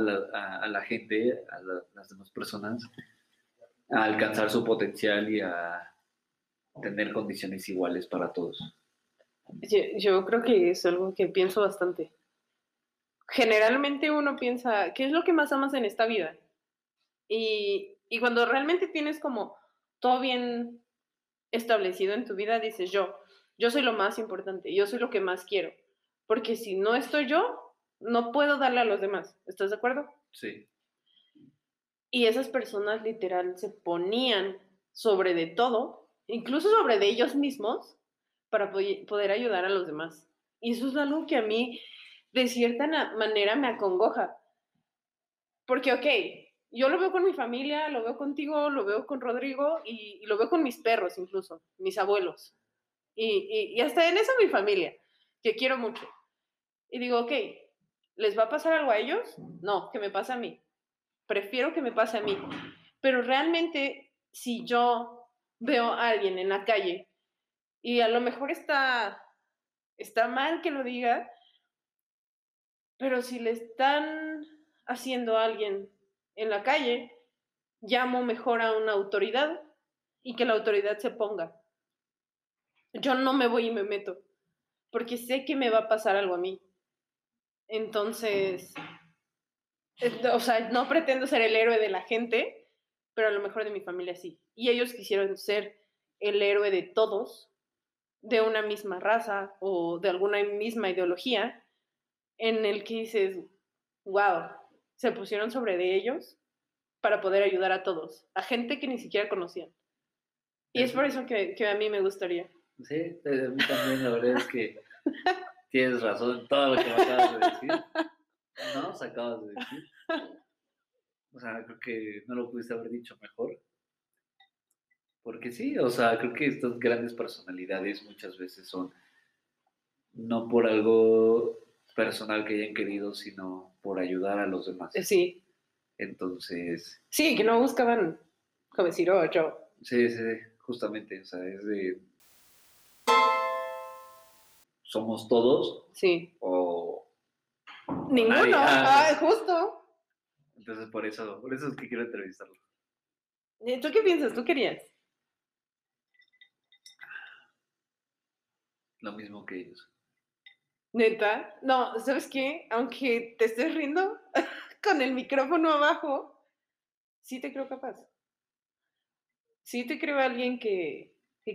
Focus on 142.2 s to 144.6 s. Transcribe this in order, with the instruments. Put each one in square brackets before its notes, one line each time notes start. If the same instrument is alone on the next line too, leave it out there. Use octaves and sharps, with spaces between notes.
[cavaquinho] C5 E5 A5 C6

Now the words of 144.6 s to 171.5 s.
somos todos sí. o Ninguno, ah, justo. Entonces por eso, por eso es que quiero entrevistarlo. Eh, ¿Tú qué piensas? ¿Tú querías? Lo mismo que ellos. Neta, no, ¿sabes qué? Aunque te estés riendo con el micrófono abajo, sí te creo capaz. Sí te creo alguien que, que